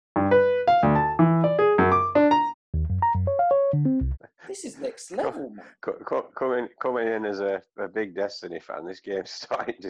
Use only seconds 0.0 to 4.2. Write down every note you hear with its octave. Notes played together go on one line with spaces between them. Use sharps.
G2
B4
F5
D2
A5
E3
D5
G#4
F#2
D6
D4
A#5
D#2
F#2
A#5
F#2
C#5
F5
C#5
D3
C4
C2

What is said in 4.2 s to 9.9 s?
this is next level, man. Co- co- Coming coming in as a, a big Destiny fan, this game's starting to